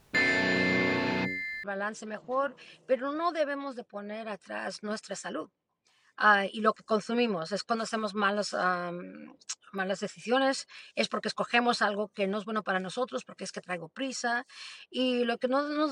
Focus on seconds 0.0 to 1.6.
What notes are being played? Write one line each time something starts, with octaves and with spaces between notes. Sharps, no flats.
B1 F#2 A3 A6 C7